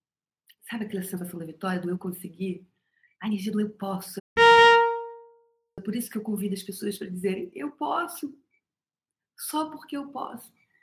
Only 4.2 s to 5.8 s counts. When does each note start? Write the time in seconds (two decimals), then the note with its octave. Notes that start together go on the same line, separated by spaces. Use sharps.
4.38 A#4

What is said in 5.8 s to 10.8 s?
É por isso que eu convido as pessoas para dizerem eu posso. Só porque eu posso.